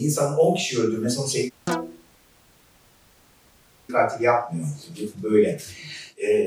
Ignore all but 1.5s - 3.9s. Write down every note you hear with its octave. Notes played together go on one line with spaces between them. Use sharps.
F3 B3 E4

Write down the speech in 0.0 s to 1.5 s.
insanın 10 kişi öldürmesi onu seri